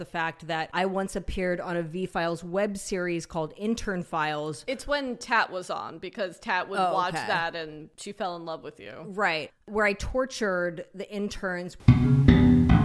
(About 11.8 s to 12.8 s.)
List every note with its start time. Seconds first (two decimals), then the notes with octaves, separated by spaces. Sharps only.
11.88 B2
12.04 C#3
12.28 E2 G2 C3 B3
12.69 A1 D3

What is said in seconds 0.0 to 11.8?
the fact that I once appeared on a V Files web series called Intern Files. It's when Tat was on because Tat would Oh, watch okay. that and she fell in love with you. Right. Where I tortured the interns